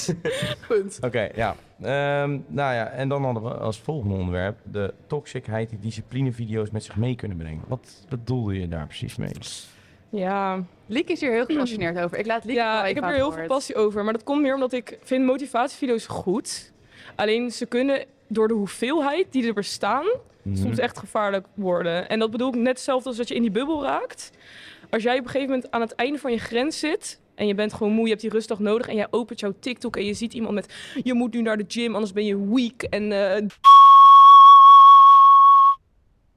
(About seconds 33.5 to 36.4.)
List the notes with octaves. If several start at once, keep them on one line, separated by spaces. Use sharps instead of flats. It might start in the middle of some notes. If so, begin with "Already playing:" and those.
C#6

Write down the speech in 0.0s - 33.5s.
Punt. Oké, ja. Um, nou ja, en dan hadden we als volgende onderwerp de toxicheid die disciplinevideo's met zich mee kunnen brengen. Wat bedoelde je daar precies mee? Ja. Liek is hier heel gepassioneerd over. Ik laat Liek Ja, ik heb er heel veel passie over. Maar dat komt meer omdat ik vind motivatievideo's goed. Alleen ze kunnen door de hoeveelheid die er bestaan, mm soms echt gevaarlijk worden. En dat bedoel ik net hetzelfde als dat je in die bubbel raakt. Als jij op een gegeven moment aan het einde van je grens zit en je bent gewoon moe, je hebt die rustdag nodig en jij opent jouw TikTok en je ziet iemand met je moet nu naar de gym, anders ben je weak en uh,